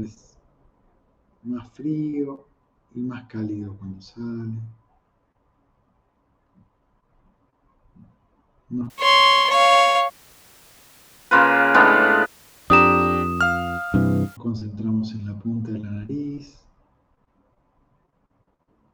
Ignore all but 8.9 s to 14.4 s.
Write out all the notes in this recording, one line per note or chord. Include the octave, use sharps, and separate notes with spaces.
C#5 C6
C#5 F5
C#3 A#3 F4 B4
A2 G#3 B3 D4
F2 D4 G4 A#5 D#6 E7
F5 F6
G2 C3 E3